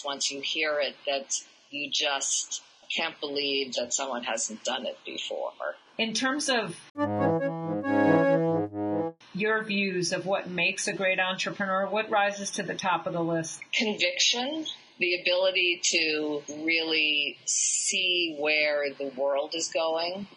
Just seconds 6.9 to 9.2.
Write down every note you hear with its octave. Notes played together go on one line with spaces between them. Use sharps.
G#2 D4 D5
E3 C#4 C#5
E3 C#4 C#5
G#2
G#2 C#4 C#5
E3
E3
G#2
G#2
E3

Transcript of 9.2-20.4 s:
your views of what makes a great entrepreneur, what rises to the top of the list? Conviction, the ability to really see where the world is going